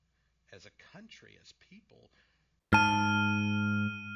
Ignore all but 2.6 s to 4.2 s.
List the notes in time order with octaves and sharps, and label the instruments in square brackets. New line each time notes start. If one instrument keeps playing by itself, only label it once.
[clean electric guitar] G#2 A5 [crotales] F6 D#7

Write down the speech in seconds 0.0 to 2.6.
as a country, as people?